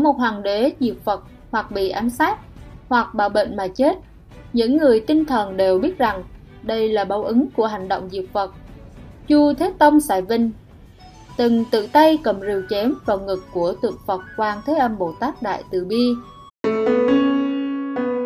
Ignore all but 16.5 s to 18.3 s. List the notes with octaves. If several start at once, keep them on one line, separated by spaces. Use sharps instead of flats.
A3
B3
C#4
B3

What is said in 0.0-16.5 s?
một hoàng đế diệt Phật hoặc bị ám sát, hoặc bạo bệnh mà chết. Những người tinh thần đều biết rằng đây là báo ứng của hành động diệt Phật. Chu Thế Tông Sài Vinh từng tự tay cầm rìu chém vào ngực của tượng Phật Quan Thế Âm Bồ Tát Đại Từ Bi.